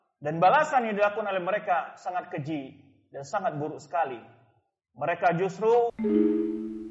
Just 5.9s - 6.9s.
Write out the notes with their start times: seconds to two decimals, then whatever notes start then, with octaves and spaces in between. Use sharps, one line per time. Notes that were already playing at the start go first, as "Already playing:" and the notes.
5.99 A3
6.04 G#4
6.09 D#4
6.15 E4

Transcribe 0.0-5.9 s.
dan balasan yang dilakukan oleh mereka sangat keji dan sangat buruk sekali. Mereka justru